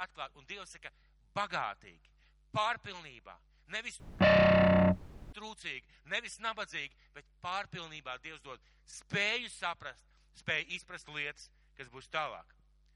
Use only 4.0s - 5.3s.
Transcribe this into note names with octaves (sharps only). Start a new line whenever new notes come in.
F#2 D5 D#5